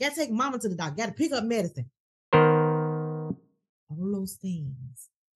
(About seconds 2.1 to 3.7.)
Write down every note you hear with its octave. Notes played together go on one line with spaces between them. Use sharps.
D#3 B3 A#4 C5